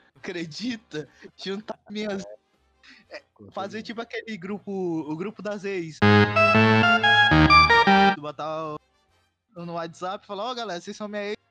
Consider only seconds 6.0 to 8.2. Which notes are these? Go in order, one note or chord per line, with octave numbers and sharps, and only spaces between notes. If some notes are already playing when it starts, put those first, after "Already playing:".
G#2
E5
A2
F5
G#5
D#2
D6
A#4
G3